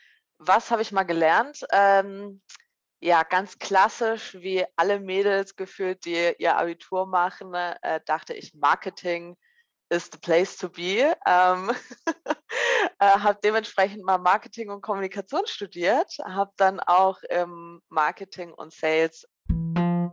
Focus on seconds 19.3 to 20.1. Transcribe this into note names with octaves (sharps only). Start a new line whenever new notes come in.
E3
F3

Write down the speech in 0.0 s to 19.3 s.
was habe ich mal gelernt? Ähm, ja, ganz klassisch, wie alle Mädels gefühlt, die ihr Abitur machen, ne, äh, dachte ich, Marketing is the place to be. Ähm, äh, habe dementsprechend mal Marketing und Kommunikation studiert, habe dann auch im Marketing und Sales